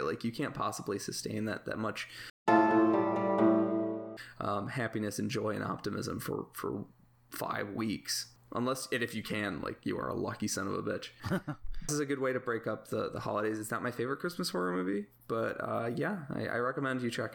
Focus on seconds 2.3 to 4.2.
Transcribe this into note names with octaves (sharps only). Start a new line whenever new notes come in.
A2 F4 A4
A2
G3
G3
A2